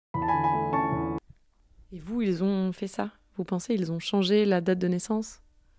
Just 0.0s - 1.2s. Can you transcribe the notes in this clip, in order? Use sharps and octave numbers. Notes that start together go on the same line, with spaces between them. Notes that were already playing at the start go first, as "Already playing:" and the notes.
E2 B5
A5
G#5 B5
D3
G#5 B5
A3
C#4 A5 C#6
E2